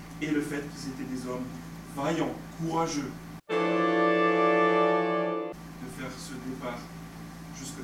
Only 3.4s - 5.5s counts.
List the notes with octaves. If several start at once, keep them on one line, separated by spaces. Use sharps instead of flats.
E3 F3 D4 A4 C#5 D5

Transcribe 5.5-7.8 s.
de faire ce départ jusque